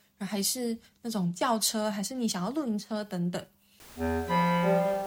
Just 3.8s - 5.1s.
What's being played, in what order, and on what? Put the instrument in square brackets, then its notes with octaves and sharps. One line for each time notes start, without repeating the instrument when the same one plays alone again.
[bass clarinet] E2
[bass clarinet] F3 [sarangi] B5
[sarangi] G3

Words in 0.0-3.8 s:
还是那种轿车，还是你想要露营车等等。